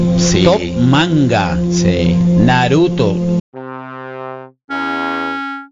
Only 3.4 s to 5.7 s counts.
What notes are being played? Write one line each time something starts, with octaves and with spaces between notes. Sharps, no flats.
C3
E2 C#4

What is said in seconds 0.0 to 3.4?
sí. Top manga. Sí. Naruto.